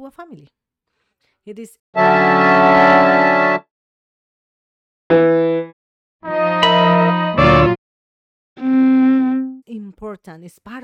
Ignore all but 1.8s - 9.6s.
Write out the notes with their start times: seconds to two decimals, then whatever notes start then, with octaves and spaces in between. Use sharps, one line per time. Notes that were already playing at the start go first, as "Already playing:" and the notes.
1.96 D3 F#3 C#4 E5 A5
5.10 E3
6.25 F3 D#4 D#5
6.63 A#4 E5 B5
7.38 D2 A#2 F#3 F4 C#5 D5 E6
8.61 C4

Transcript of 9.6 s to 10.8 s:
important, it's part